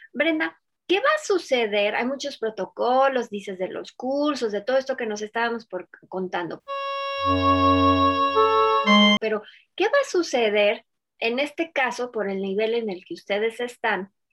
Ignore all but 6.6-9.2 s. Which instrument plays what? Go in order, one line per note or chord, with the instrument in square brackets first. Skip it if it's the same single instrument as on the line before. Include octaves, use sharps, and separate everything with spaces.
[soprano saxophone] C#5
[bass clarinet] F#2
A4
[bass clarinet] G#3 [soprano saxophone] C6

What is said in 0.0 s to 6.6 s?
Brenda, ¿qué va a suceder? Hay muchos protocolos, dices de los cursos, de todo esto que nos estábamos por, contando,